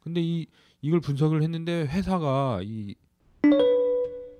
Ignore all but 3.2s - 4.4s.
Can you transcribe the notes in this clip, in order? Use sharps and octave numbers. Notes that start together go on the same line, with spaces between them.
D4
C#5
B4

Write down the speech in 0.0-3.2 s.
근데 이 이걸 분석을 했는데 회사가 이